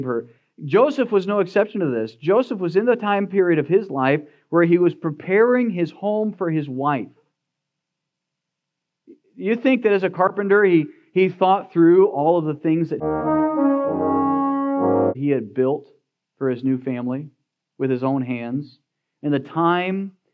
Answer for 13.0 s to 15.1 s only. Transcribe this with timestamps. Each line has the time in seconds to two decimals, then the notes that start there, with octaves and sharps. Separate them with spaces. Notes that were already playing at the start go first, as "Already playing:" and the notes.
Already playing: D#2 D#3 A#3
13.24 D#4
13.55 C#4
13.86 F#2 D#3 G#3 C#4
14.77 G#2 F#3 A#3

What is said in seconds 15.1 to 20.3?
he had built for his new family with his own hands, and the time